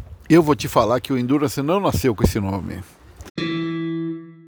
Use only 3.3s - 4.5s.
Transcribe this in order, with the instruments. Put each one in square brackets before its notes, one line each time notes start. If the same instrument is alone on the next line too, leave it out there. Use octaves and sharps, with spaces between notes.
[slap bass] E3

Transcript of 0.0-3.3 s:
Eu vou te falar que o Endurance não nasceu com esse nome.